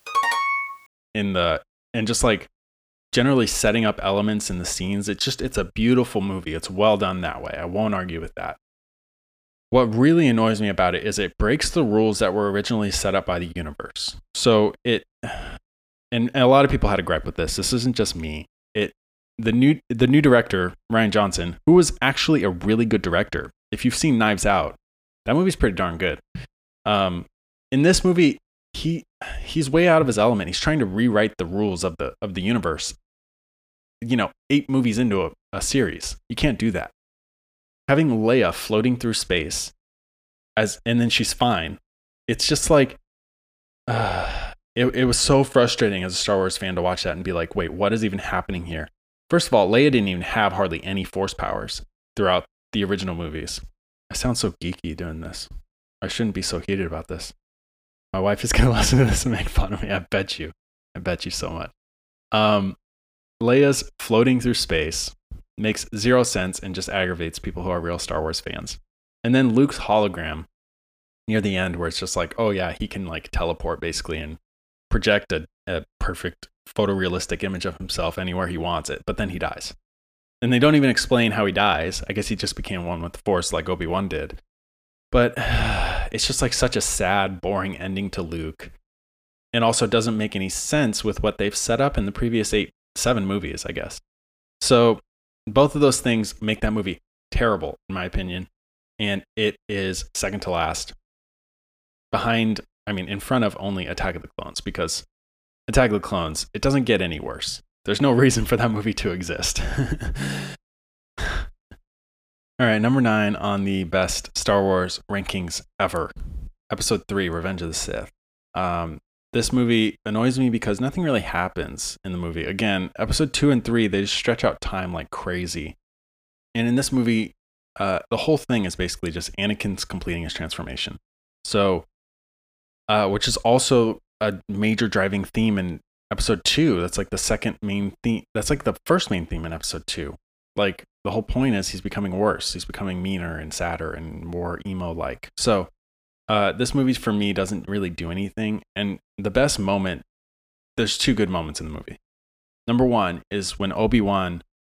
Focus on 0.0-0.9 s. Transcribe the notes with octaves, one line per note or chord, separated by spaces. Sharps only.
D#6
C#6
A#5
C#6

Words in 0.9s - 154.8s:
in the and just like generally setting up elements in the scenes, it's just it's a beautiful movie. It's well done that way. I won't argue with that. What really annoys me about it is it breaks the rules that were originally set up by the universe. So it, and, a lot of people had a gripe with this. This isn't just me. It, the new, the new director Rian Johnson, who was actually a really good director. If you've seen Knives Out, that movie's pretty darn good. Um, in this movie, he he's way out of his element. He's trying to rewrite the rules of the of the universe. You know, eight movies into a, a series, you can't do that having Leia floating through space as and then she's fine. It's just like uh, it, it was so frustrating as a Star Wars fan to watch that and be like, wait, what is even happening here? First of all, Leia didn't even have hardly any force powers throughout the original movies. I sound so geeky doing this. I shouldn't be so heated about this. My wife is gonna listen to this and make fun of me. I bet you. I bet you so much. Um, Leia's floating through space makes zero sense and just aggravates people who are real Star Wars fans. And then Luke's hologram near the end, where it's just like, oh yeah, he can like teleport basically and project a, a perfect photorealistic image of himself anywhere he wants it, but then he dies. And they don't even explain how he dies. I guess he just became one with the Force like Obi Wan did. But it's just like such a sad, boring ending to Luke. And also doesn't make any sense with what they've set up in the previous eight, seven movies, I guess. So both of those things make that movie terrible, in my opinion. And it is second to last. Behind, I mean, in front of only Attack of the Clones, because Attack of the Clones, it doesn't get any worse. There's no reason for that movie to exist. All right, number nine on the best Star Wars rankings ever. Episode three, Revenge of the Sith. Um, this movie annoys me because nothing really happens in the movie. Again, episode two and three, they just stretch out time like crazy. And in this movie, uh, the whole thing is basically just Anakin's completing his transformation. So, uh, which is also a major driving theme in episode two. That's like the second main theme. That's like the first main theme in episode two. Like the whole point is he's becoming worse. He's becoming meaner and sadder and more emo like. So, uh, this movie for me doesn't really do anything. And the best moment, there's two good moments in the movie. Number one is when Obi Wan